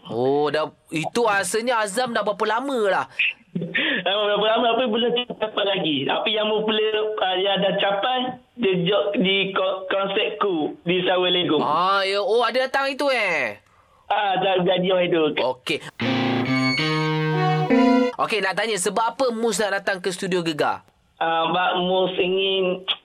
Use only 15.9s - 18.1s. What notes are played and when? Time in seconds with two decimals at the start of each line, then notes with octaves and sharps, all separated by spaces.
16.01 A#2 C4
16.47 C3 C#7
16.79 D#3
17.34 F#4
17.70 A#3 C4 B4 F5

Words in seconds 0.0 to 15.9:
Oh, dah itu rasanya Azam dah berapa lama lah. Memang berapa lama apa belum capai lagi. Tapi yang mu boleh uh, yang dah capai jejak di ko- konsepku di Sawai Legong. Ah, ya. Oh, ada datang itu eh. ah dah jadi orang itu. Okey.